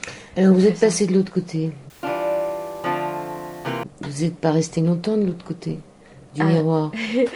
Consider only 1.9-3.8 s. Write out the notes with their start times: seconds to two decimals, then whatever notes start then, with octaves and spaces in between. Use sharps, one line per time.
2.03 E3 G3 D4 F4
2.84 D3 F3 A3 C4 F4
3.65 C3 E3 A#3 F4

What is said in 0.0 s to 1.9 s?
Alors, vous êtes passé de l'autre côté.